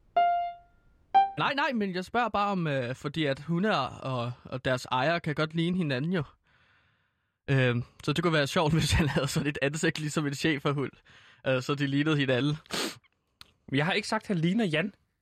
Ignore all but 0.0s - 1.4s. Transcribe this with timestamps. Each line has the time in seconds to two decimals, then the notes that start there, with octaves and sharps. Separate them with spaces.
0.16 F5
1.15 G5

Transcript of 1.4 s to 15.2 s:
Nej, nej, men jeg spørger bare om, øh, fordi at hunde og, og deres ejere kan godt ligne hinanden jo. Øh, så det kunne være sjovt, hvis han havde sådan et ansigt, ligesom en cheferhund. Øh, så de lignede hinanden. Jeg har ikke sagt, at han ligner Jan.